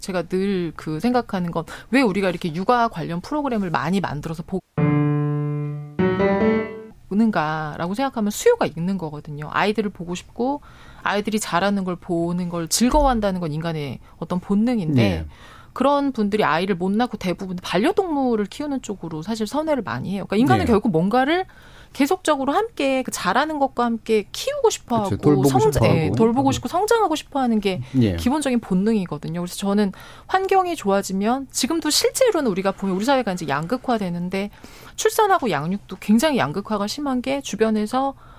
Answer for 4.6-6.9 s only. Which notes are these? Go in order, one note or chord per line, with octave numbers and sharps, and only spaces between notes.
D3
F#3
G3
A3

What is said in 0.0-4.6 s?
제가 늘 그 생각하는 건 왜 우리가 이렇게 육아 관련 프로그램을 많이 만들어서